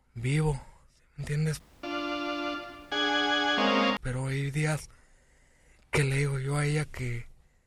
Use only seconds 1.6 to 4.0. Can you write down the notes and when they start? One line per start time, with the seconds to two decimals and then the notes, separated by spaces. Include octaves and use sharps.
1.83 D4 F4
2.92 D4 G#4 F#5 G#5
3.58 G#3 A#3 C4 C#4 D#5 F5